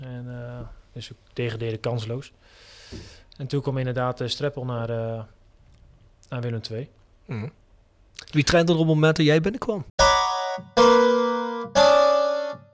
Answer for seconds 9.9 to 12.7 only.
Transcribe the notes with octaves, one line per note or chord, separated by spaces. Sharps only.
C#5 D#5 F#5 A#5 B5 D6
A#3 B4 C6
C#4 D4 A5 D#6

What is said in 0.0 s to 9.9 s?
En, eh, dus we degradeerden kansloos. En toen kwam inderdaad uh, Streppel naar, eh, naar Willem II. Mhm. Wie trainde er op het moment dat jij binnenkwam?